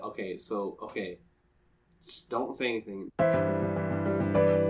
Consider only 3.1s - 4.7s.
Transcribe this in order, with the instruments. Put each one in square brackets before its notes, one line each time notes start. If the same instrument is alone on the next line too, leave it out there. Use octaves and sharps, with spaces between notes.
[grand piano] E3 [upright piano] C5 E5
[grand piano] G2
G3
G2
E3
G2
G3
G2
[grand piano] E3 [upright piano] B4 D5